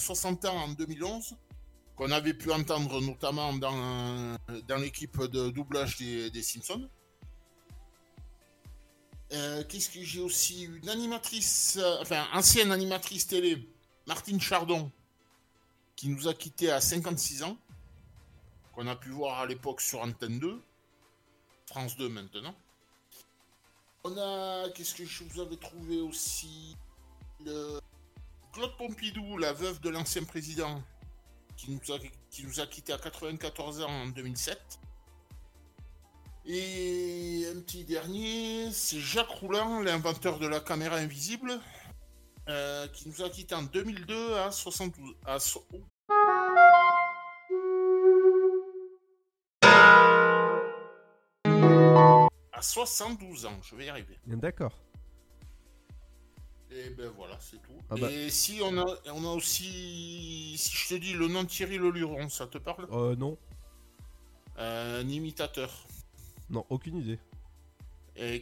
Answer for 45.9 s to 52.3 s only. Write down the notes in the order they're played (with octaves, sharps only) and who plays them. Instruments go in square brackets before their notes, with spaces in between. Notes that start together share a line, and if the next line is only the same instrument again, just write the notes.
[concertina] G#4
F#4
F5
C6
[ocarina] F#4
[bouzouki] F3 G#3 A#4 B4
[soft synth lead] D#3 [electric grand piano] G#3
[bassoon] B2 [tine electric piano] E4 [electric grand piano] F#4
[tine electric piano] A5 [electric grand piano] B5 C#6